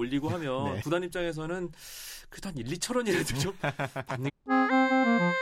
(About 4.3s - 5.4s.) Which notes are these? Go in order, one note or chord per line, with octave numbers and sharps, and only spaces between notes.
C4 G#4
C4 C5
C4
A#3
F3